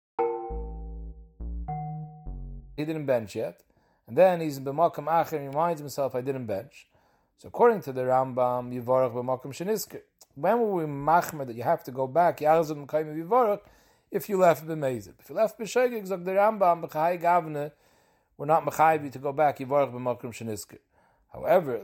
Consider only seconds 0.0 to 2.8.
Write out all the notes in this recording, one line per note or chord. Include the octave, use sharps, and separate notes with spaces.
F4 A#4 G5 A5
A1
A#1
D#3 F#5
F#1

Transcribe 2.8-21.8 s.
he didn't bench yet. And then he's in b'makam acher, and reminds himself, I didn't bench. So according to the Rambam, Yivarach b'makam shenisker. When were we machmer that you have to go back, Yalzim Mekayim Yivarach, if you left b'mezid? If you left b'shoigik, Zok the Rambam, b'chai gavne, we're not mechayiv to go back yivarach b'makrim shenisker. However,